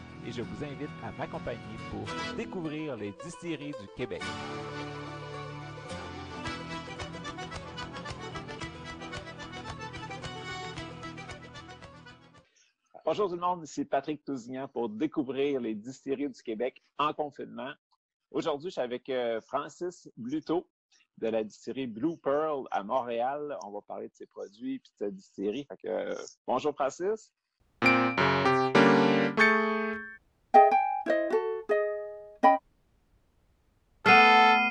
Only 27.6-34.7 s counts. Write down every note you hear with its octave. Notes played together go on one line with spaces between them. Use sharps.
A#2 C4 D7
F#2 C#3
C3 G4
D3 G3 A#3 C#4 D4
A3 G#4 C#6 G6 A6 C#7
G#4 D#5 E5 G5
G5 G#5
E4 C5 D#5
F#4 A4
G#4 D#5
C#4 D#5 G5 B5
A3 B3 A4 F6 C7 D#7